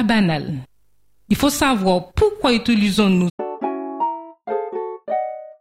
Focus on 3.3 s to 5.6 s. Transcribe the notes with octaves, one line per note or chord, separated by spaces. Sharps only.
D4 F#4 A4 D5
C#4 E4 F#4 G#5
E4 A#5
G#4 A4 C5 F5
F#4 A4
D5 D#5 F#5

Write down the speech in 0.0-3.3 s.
banale. Il faut savoir pourquoi utilisons-nous